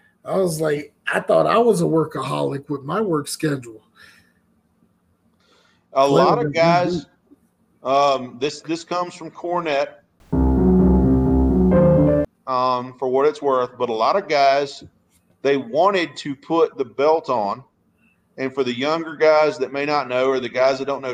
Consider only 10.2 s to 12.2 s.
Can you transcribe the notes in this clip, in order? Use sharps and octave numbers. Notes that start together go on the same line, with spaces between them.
C2
F#3
C2
C3
C2
F#3
D#2 C5
D3
D5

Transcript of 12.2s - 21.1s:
um, for what it's worth. But a lot of guys, they wanted to put the belt on, and for the younger guys that may not know, or the guys that don't know